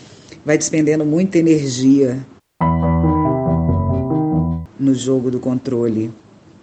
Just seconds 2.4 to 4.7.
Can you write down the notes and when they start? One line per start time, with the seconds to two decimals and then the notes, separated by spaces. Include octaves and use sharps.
2.61 E2 B5
2.82 E2
3.03 D#3
3.25 C3
3.46 E2
3.68 F#1
3.89 C3
4.10 D#3
4.31 E2